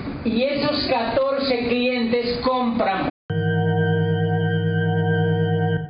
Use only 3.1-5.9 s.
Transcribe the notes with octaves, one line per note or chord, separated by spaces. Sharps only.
G#2 D#3 E3 A#4 F#5 G6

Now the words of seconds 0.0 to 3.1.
Y esos 14 clientes compran